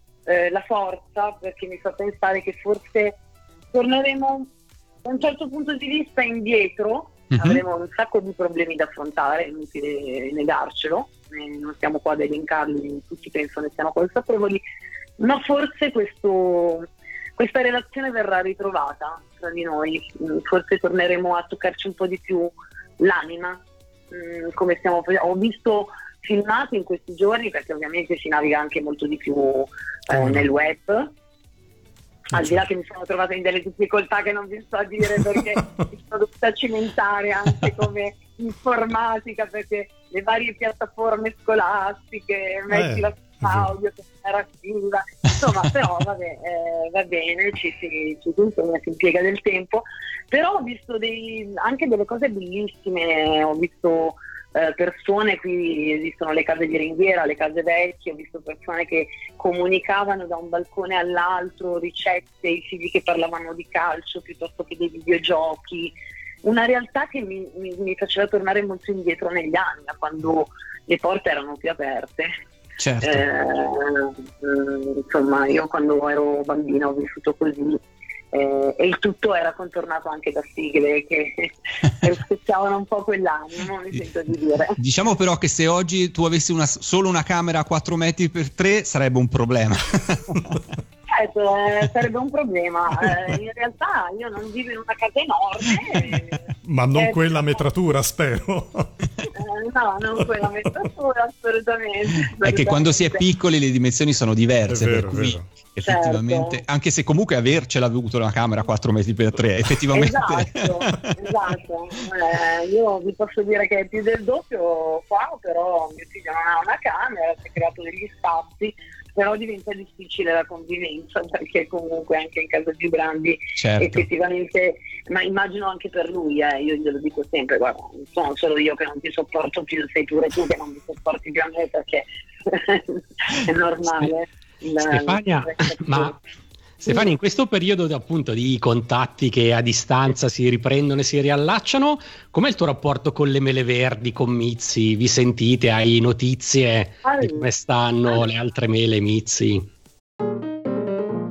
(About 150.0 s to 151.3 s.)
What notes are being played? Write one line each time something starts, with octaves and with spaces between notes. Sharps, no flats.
A#2 G3 G#4
D#4
A#2 G3 C4
G#3
G3
G#3
A#2 F3 G#3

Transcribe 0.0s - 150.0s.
eh, la forza perché mi fa pensare che forse torneremo da un certo punto di vista indietro, uh-huh. avremo un sacco di problemi da affrontare, è inutile negarcelo, eh, non stiamo qua ad elencarli, tutti penso ne siano consapevoli, ma forse questo, questa relazione verrà ritrovata tra di noi, mm, forse torneremo a toccarci un po' di più l'anima, mm, come stiamo facendo. Ho visto filmati in questi giorni perché ovviamente si naviga anche molto di più eh, nel web al di là che mi sono trovata in delle difficoltà che non vi so dire perché mi sono dovuta cimentare anche come informatica perché le varie piattaforme scolastiche, metti eh, la audio che era attiva, insomma però vabbè, eh, va bene, ci si, ci si, si impiega del tempo, però ho visto dei, anche delle cose bellissime, ho visto eh, persone, qui esistono le case di ringhiera, le case vecchie, ho visto persone che comunicavano da un balcone all'altro, ricette, i figli che parlavano di calcio piuttosto che dei videogiochi, una realtà che mi, mi, mi faceva tornare molto indietro negli anni, quando le porte erano più aperte. Certo. Eh, insomma, io quando ero bambina ho vissuto così eh, e il tutto era contornato anche da sigle che rispecchiavano un po' quell'animo, mi sento di dire. Diciamo però che se oggi tu avessi una, solo una camera a 4 metri per 3 sarebbe un problema. Certo, eh, sarebbe un problema. Eh, in realtà io non vivo in una casa enorme. Ma non eh, quella metratura, spero. Eh, no, non quella metatura, assolutamente. È che quando si è piccoli le dimensioni sono diverse, vero, per cui effettivamente, certo. anche se comunque avercela avuto una camera 4 metri per 3, effettivamente. Esatto, esatto. Eh, io vi posso dire che è più del doppio qua, però mio figlio non ha una camera, si è creato degli spazi però diventa difficile la convivenza perché comunque anche in case più grandi certo. effettivamente, ma immagino anche per lui, eh, io glielo dico sempre, guarda, non sono solo io che non ti sopporto più, sei pure tu che non mi sopporti più a me perché è normale. Stefania, ma Stefani, in questo periodo appunto di contatti che a distanza si riprendono e si riallacciano, com'è il tuo rapporto con le mele verdi, con Mizzi? Vi sentite? Hai notizie allora, di come stanno allora. le altre mele, Mizzi?